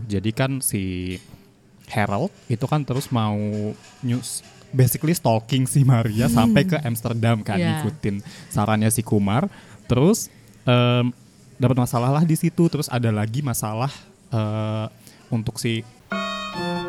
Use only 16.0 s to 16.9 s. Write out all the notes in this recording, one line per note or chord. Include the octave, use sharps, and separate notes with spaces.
G3 D#5 C#6 F6
F3 A5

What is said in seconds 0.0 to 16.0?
Jadi kan si Harold itu kan terus mau news basically stalking si Maria sampai ke Amsterdam kan Iya. ngikutin sarannya si Kumar. Terus em, dapat masalah lah di situ. Terus ada lagi masalah eh, untuk si